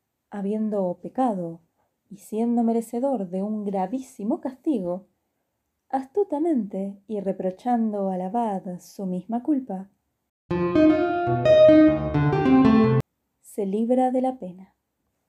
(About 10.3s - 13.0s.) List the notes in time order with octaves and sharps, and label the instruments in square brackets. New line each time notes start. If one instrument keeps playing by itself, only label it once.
[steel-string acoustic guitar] F3
D#4
F4
B2
D#5
D#4
D2
D3
G4
C4
A3
C3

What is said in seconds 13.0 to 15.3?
se libra de la pena.